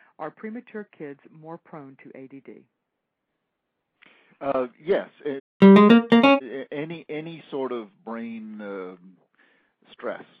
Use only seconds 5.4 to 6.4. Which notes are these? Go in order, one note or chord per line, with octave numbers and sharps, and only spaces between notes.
G3
G#3
A#3
A#3
C#4